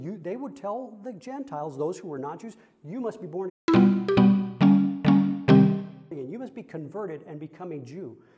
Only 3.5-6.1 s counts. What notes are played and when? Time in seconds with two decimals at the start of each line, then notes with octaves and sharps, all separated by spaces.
3.68 E4
3.74 B2 G3 B3 F4
4.08 G4
4.17 B2 G3 B3 F#4
4.61 D3 G3 A#3 C#4
5.05 D3 G3 A#3 C#4
5.48 C3 D#3 G3 C4 G4